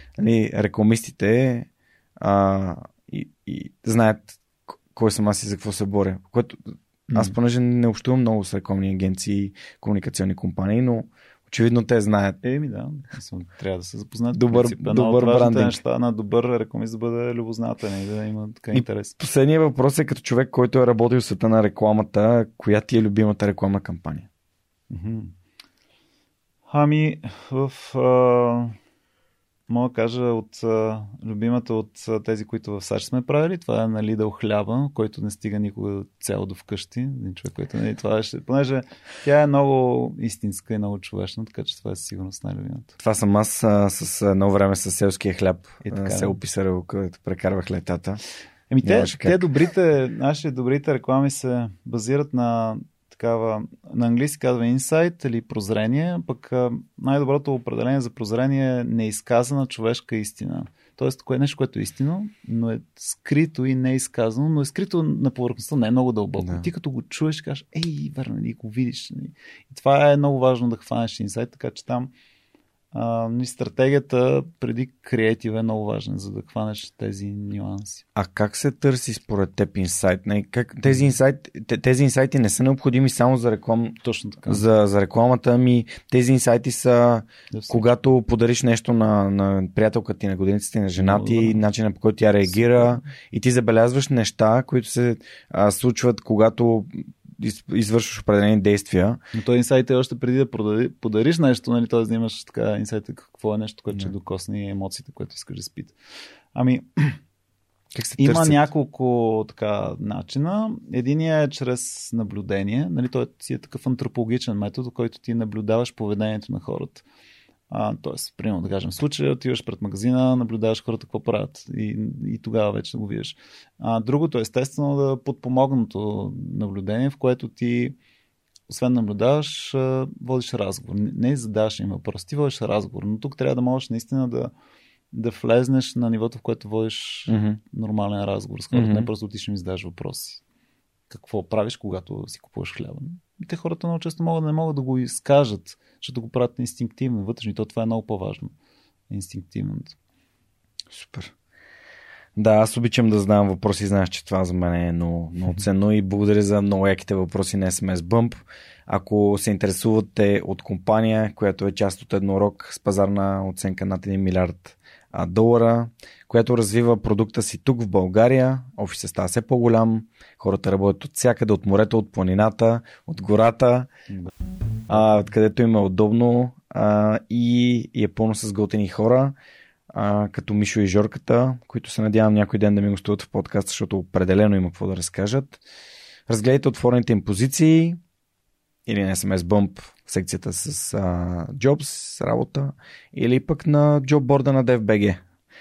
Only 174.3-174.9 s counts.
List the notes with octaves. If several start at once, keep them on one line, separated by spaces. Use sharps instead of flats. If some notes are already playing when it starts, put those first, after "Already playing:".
F#3
A2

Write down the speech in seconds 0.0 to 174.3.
нали, рекламистите а, и, и знаят кой съм аз и за какво се боря. Което, аз понеже не общувам много с рекламни агенции комуникационни компании, но очевидно те знаят. Еми да, мисля, трябва да се запознаят. Добър- В принцип, едно добър брандинг. неща на добър рекламист да бъде любознателен и да има така интерес. Последният въпрос е като човек, който е работил в света на рекламата, коя ти е любимата рекламна кампания? Ами, в... А, мога да кажа от любимата от тези, които в САЩ сме правили, това е на Lidl хляба, който не стига никога цяло до вкъщи. Един човек, който не това ще... Понеже тя е много истинска и много човечна, така че това е сигурност най-любимата. Това съм аз а, с едно време с селския хляб. И така, село Писарево, където прекарвах летата. Еми, те, те добрите, нашите добрите реклами се базират на такава, на английски казва инсайт или прозрение, пък най-доброто определение за прозрение е неизказана човешка истина. Тоест, кое е нещо, което е истина, но е скрито и не изказано, но е скрито на повърхността, не е много дълбоко. Да. Ти като го чуеш, кажеш, ей, верно, и го видиш. И това е много важно да хванеш инсайт, така че там а, стратегията преди креатив е много важна, за да хванеш тези нюанси. А как се търси според теб инсайт? Не, как, тези, инсайт, тези инсайти не са необходими само за, реклам, Точно така. За, за рекламата, ами тези инсайти са да, когато подариш нещо на, на приятелката ти, на годиницата ти, на жена ти, да. начина по който тя реагира Супер. и ти забелязваш неща, които се а, случват, когато извършваш определени действия. Но този инсайт е още преди да продари, подариш нещо, нали, т.е. да имаш така инсайт какво е нещо, което ще докосне емоциите, което искаш да спите. Ами, как се Има няколко така начина. Единият е чрез наблюдение. Нали, той си е такъв антропологичен метод, който ти наблюдаваш поведението на хората. А, тоест, примерно, да кажем, случай, отиваш пред магазина, наблюдаваш хората какво правят и, и тогава вече го виждаш. А, другото е естествено да подпомогнато наблюдение, в което ти освен наблюдаваш, водиш разговор. Не задаваш им въпрос, ти водиш разговор, но тук трябва да можеш наистина да, да влезнеш на нивото, в което водиш mm-hmm. нормален разговор с хората, mm-hmm. не просто отиш и ми задаваш въпроси. Какво правиш, когато си купуваш хляба? Те хората много често могат да не могат да го изкажат, защото го правят инстинктивно, вътрешно. То това е много по-важно. Инстинктивното. Супер. Да, аз обичам да задавам въпроси, знаеш, че това за мен е много, много ценно и благодаря за много яките въпроси на SMS Bump. Ако се интересувате от компания, която е част от еднорог с пазарна оценка над 1 милиард долара, която развива продукта си тук в България. Офисът става все по-голям, хората работят от всякъде, от морето, от планината, от гората, да.